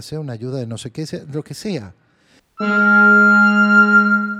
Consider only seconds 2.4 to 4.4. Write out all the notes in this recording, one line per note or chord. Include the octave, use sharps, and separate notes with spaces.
G#3 F6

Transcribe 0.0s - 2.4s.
sea una ayuda de no sé qué, lo que sea,